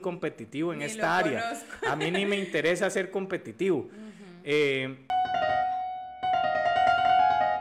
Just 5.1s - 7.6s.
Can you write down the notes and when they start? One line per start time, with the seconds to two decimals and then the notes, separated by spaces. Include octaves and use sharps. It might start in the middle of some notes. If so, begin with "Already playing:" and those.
Already playing: F#5
5.25 F#5
5.34 F5
5.42 D#5
5.49 F#5
6.23 F#5
6.33 F5
6.44 D#5
6.55 D#5
6.65 F5
6.76 F#5
6.87 F5
6.98 F#5
7.05 F5
7.09 F#5
7.19 G#5
7.30 F#5
7.40 D#5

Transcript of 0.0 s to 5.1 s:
competitivo en Ni esta área. conozco. A mí ni me interesa ser competitivo, eh,